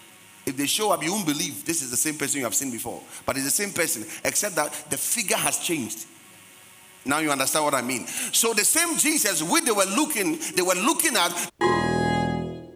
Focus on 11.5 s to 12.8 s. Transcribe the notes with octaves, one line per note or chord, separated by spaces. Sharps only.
E1 F4 F#4 G#4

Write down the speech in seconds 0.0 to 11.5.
If they show up, you won't believe this is the same person you have seen before. But it's the same person, except that the figure has changed. Now you understand what I mean. So the same Jesus, which they were looking, they were looking at.